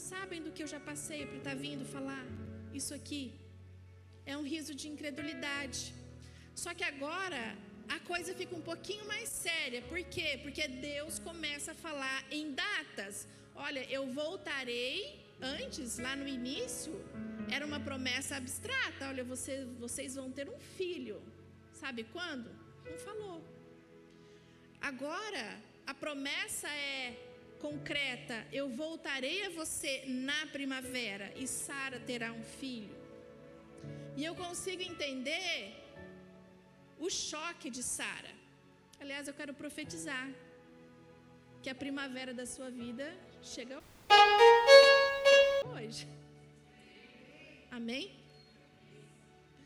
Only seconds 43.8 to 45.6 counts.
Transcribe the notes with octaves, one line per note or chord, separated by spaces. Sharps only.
G#4
A#4
C#5
C#5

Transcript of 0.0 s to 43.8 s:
sabem do que eu já passei para estar tá vindo falar isso aqui. É um riso de incredulidade. Só que agora a coisa fica um pouquinho mais séria. Por quê? Porque Deus começa a falar em datas. Olha, eu voltarei. Antes, lá no início, era uma promessa abstrata. Olha, você, vocês vão ter um filho. Sabe quando? Não falou. Agora, a promessa é concreta: eu voltarei a você na primavera e Sara terá um filho. E eu consigo entender o choque de Sara. Aliás, eu quero profetizar que a primavera da sua vida chega